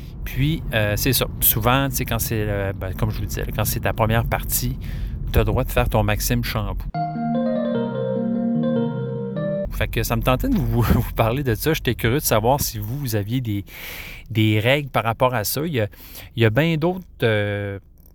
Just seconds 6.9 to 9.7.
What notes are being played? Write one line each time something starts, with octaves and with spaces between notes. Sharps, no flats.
D#3 F5
A#3
A#3 C5
D#5
G3 D5
C5
C3 A#4
G3 C5
A#3
A#3
D#3
C5
C3 A#4
G3
G3
D#3 D5